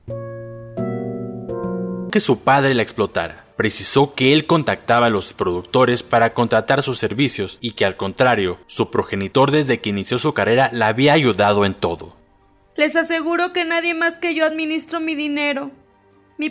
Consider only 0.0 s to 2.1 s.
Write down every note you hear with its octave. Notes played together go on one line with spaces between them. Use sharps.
A#2 C#5
B2 G3 A#3 F#4 E5
F4 A#4 C5
F#3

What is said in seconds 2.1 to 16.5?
que su padre la explotara. Precisó que él contactaba a los productores para contratar sus servicios y que al contrario, su progenitor desde que inició su carrera la había ayudado en todo. Les aseguro que nadie más que yo administro mi dinero. Mi